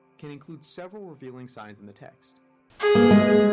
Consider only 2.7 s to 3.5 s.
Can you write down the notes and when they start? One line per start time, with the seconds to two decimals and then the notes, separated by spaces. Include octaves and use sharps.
2.80 G#4
2.95 A#3
3.11 G#3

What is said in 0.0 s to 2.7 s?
can include several revealing signs in the text.